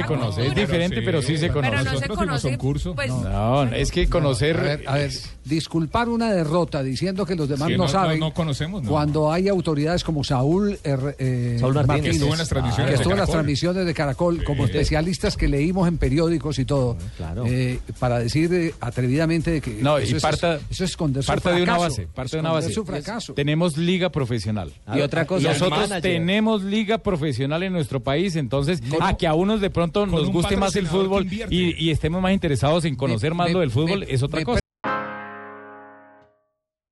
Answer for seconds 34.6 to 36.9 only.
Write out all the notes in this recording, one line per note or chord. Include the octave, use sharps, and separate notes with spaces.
G#2 C#3 C5 C6 E6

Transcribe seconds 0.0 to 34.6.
conoce. Es diferente, pero sí se conoce. Pero no se Nosotros fuimos a un conoce, curso. pues, No, es que conocer. A ver, a ver, disculpar una derrota diciendo que los demás Sí, no, no- saben. no- no conocemos, no. Cuando hay autoridades como Saúl, er- eh, Saúl Martínez. Que estuvo en las transmisiones de Caracol, como especialistas que leímos en periódicos y todo, Claro. eh, para decir eh, atrevidamente de que No, eso y es- eso es esconder su parte de una fracaso, base, parte de una base. su fracaso. Tenemos liga profesional. Y otra cosa, nosotros tenemos liga profesional en nuestro país, entonces a que a unos de pronto nos guste más el fútbol y, y estemos más interesados en conocer Me- más me- lo del fútbol me- es otra me cosa.